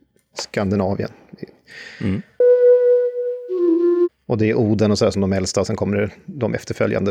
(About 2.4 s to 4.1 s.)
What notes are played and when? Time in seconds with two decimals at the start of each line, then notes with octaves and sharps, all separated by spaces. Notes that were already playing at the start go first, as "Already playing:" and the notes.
Already playing: B4
3.49 F#4
3.58 F4
3.68 E4
3.78 F4